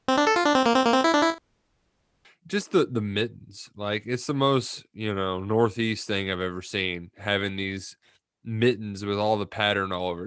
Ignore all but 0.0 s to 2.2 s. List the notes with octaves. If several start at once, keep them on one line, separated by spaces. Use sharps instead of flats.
C4
D4
A4
F4
D4
C4
A#3
C4
A#3
C4
E4
D4
E4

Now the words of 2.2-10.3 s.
just the the mittens, like it's the most you know northeast thing I've ever seen. Having these mittens with all the pattern all over.